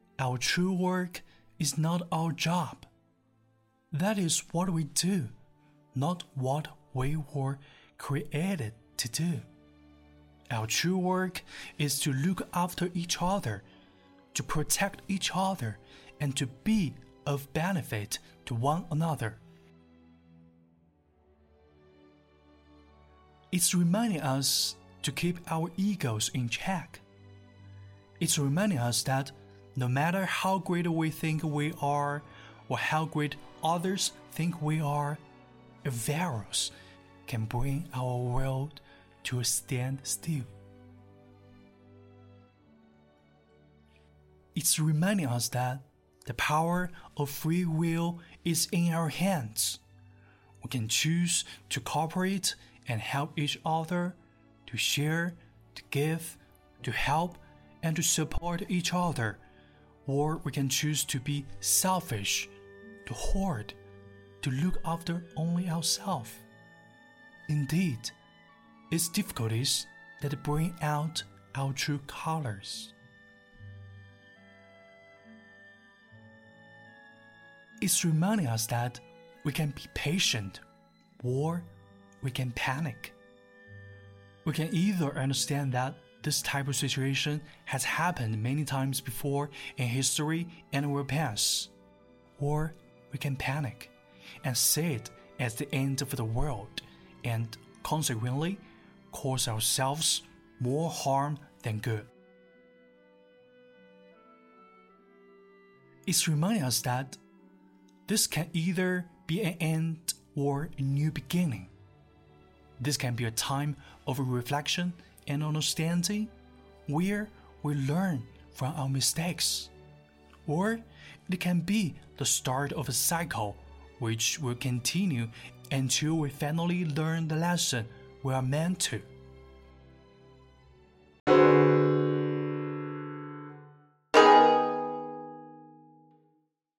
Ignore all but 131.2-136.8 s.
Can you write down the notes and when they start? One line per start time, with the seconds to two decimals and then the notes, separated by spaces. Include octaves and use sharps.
131.27 D3 F#4 G#4 B4 C5
134.14 D#3 B3 G#4